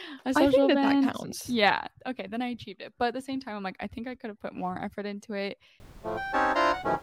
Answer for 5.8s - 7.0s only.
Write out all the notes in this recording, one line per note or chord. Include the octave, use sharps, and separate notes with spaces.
A2 F3 A3
G5
C4 C#4 D#4 G4 C#5 A5
D4 E4 F4 C5 A#5 C6
F#5
F#2 C3 D#3 E3 A3 C#4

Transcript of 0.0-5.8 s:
a social I think that, event. that counts. Yeah. Okay, then I achieved it. But at the same time, I'm like, I think I could have put more effort into it.